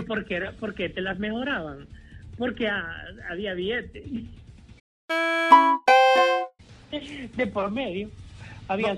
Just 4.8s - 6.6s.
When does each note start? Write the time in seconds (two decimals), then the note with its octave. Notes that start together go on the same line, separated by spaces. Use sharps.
5.10 E4
5.51 C#4 B5
5.88 C5 G5
6.15 F4 F#5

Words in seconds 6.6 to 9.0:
de por medio, había